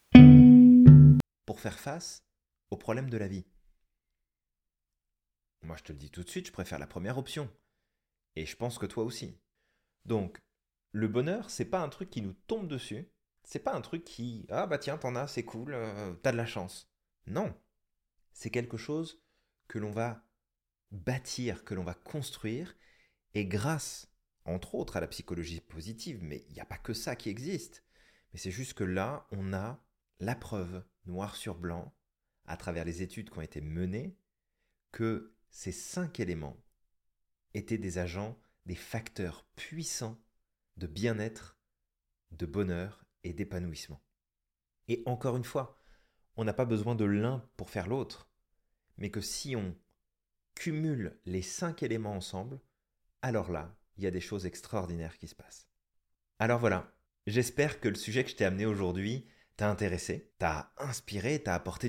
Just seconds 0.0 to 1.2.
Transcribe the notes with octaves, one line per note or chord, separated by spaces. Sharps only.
E2 D3 B3
D2 D3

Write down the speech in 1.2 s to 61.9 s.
pour faire face aux problèmes de la vie? Moi je te le dis tout de suite, je préfère la première option. Et je pense que toi aussi. Donc, le bonheur, c'est pas un truc qui nous tombe dessus. C'est pas un truc qui ah bah tiens t'en as c'est cool euh, t'as de la chance. Non, c'est quelque chose que l'on va bâtir, que l'on va construire, et grâce, entre autres, à la psychologie positive, mais il n'y a pas que ça qui existe. Mais c'est juste que là, on a la preuve, noir sur blanc, à travers les études qui ont été menées, que ces cinq éléments étaient des agents, des facteurs puissants de bien-être, de bonheur et d'épanouissement. Et encore une fois, on n'a pas besoin de l'un pour faire l'autre, mais que si on cumule les cinq éléments ensemble, alors là, il y a des choses extraordinaires qui se passent. Alors voilà, j'espère que le sujet que je t'ai amené aujourd'hui t'a intéressé, t'a inspiré, t'a apporté